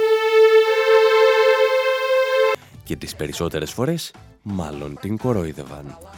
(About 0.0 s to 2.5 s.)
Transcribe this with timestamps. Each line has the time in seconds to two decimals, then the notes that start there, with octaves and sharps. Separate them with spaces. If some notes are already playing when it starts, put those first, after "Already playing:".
Already playing: A4
0.62 C5
1.43 C5
2.23 A4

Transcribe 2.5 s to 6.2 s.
Και τις περισσότερες φορές μάλλον την κορόιδευαν.